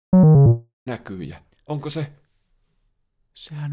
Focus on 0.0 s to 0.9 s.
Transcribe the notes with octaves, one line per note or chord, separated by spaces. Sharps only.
F#3
D#3
C#3
A#2